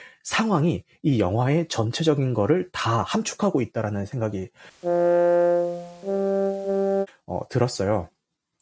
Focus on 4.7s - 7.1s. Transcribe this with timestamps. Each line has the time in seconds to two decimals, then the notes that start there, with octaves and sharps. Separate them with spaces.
4.85 F3
6.06 G3
6.66 G3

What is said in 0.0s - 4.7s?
상황이 이 영화의 전체적인 거를 다 함축하고 있다라는 생각이